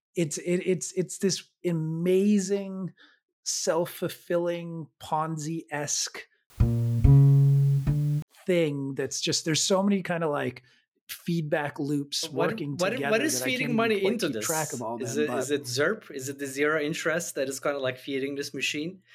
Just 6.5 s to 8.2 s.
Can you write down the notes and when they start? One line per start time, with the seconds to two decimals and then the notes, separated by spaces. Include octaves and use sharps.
6.60 A#2
7.04 C#3
7.87 D3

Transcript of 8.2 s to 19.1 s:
thing that's just there's so many kind of like feedback loops What, working what, together. what is that I can't feeding money quite into this? Track of all is them, it but is it ZIRP? Is it the zero interest that is kind of like feeding this machine?